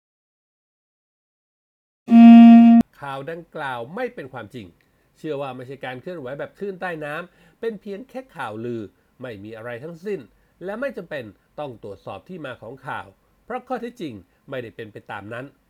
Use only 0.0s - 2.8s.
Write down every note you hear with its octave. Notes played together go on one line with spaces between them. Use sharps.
A#3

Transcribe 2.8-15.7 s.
ข่าวดังกล่าวไม่เป็นความจริงเชื่อว่าไม่ใช่การเคลื่อนไหวแบบคลื่นใต้น้ำเป็นเพียงแค่ข่าวลือไม่มีอะไรทั้งสิ้นและไม่จำเป็นต้องตรวจสอบที่มาของข่าวเพราะข้อเท็จจริงไม่ได้เป็นไปตามนั้น